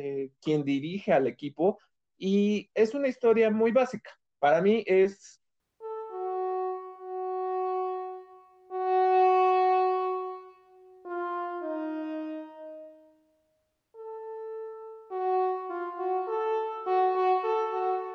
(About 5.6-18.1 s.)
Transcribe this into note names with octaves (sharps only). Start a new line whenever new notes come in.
A4
F#4
F#4
F#4
F4
D#4
A4
F#4
F4
F#4
A4
F#4
F#4
A4
F#4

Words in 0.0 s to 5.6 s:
quien dirige al equipo y es una historia muy básica. Para mí es